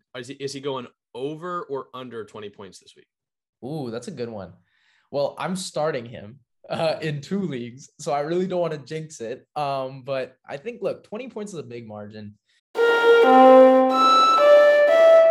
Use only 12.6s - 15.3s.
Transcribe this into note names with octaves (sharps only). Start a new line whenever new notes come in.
A#4
C4
E6
D5
E5